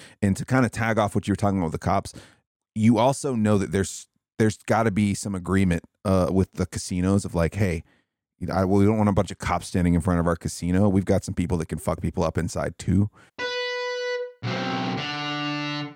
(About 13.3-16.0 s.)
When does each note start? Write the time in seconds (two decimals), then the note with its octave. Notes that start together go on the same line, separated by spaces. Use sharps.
13.39 B4
14.43 B1 C4
14.97 D3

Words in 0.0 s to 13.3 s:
and to kind of tag off what you were talking about with the cops you also know that there's there's got to be some agreement uh with the casinos of like hey I, well, we don't want a bunch of cops standing in front of our casino. We've got some people that can fuck people up inside too.